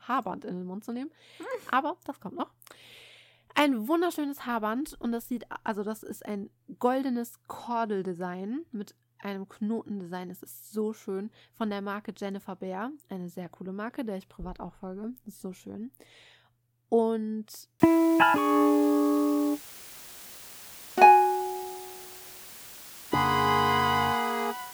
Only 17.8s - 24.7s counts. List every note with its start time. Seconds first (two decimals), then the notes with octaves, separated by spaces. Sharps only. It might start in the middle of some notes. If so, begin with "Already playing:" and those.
17.83 E4
18.20 E4 G#5 A5 B5 F6
18.34 D4 G#4 C#6
20.97 F#4 G#5
23.13 F2 C#3 A#3 D4 G#4 F#5 B5 C6